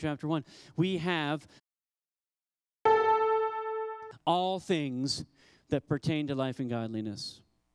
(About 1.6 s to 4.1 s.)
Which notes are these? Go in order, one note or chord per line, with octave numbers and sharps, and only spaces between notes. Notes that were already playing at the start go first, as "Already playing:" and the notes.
A4